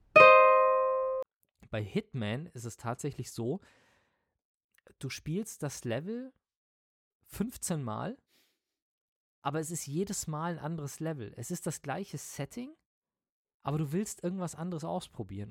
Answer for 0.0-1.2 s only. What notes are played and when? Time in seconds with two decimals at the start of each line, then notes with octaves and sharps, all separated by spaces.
0.16 C5 D#5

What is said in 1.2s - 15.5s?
Bei Hitman ist es tatsächlich so, du spielst das Level 15 Mal, aber es ist jedes Mal ein anderes Level. Es ist das gleiche Setting, aber du willst irgendwas anderes ausprobieren.